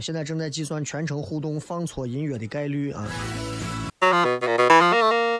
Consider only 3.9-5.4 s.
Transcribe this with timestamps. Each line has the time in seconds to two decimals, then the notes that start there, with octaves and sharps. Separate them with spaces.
4.02 F#3
4.12 F3
4.24 B2
4.42 B2
4.47 A#2
4.58 B2
4.70 E3
4.81 F3
4.92 A#3
5.02 A3
5.11 A#3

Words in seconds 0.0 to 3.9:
现在正在计算全程互动放错音乐的概率啊。